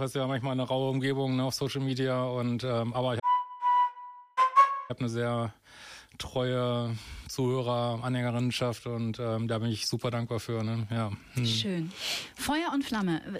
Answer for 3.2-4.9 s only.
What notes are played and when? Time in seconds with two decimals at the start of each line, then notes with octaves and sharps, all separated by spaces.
3.23 B5
3.61 B5
4.37 C6
4.56 C#6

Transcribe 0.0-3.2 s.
Es ist ja manchmal eine raue Umgebung ne, auf Social Media und ähm, aber ich